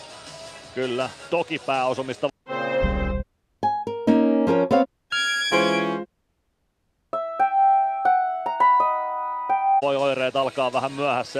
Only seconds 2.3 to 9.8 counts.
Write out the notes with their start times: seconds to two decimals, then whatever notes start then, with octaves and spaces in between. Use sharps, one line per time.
2.48 A#2 C#3 C4 C5
2.82 D#1 B1 G3
3.63 G#5
3.87 A#4
4.07 A#3 C#4 D#4
4.47 F3 C#4 A#4 C#5
4.71 B3 C4 C#5 F5
5.12 F6 G#6 D7
5.52 E3 G#3 C#4 F4 C5
7.13 E5
7.39 G5
8.05 F#5
8.46 A#5
8.60 B5
8.80 D#5
9.49 G5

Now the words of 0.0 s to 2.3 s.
Kyllä, toki pääosumista